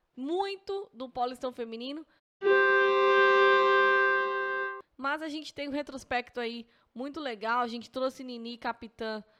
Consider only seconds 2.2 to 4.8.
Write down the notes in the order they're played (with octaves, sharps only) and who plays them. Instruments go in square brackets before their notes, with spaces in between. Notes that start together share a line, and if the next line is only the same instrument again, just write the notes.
[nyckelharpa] G4 C5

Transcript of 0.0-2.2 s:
muito do Paulistão feminino,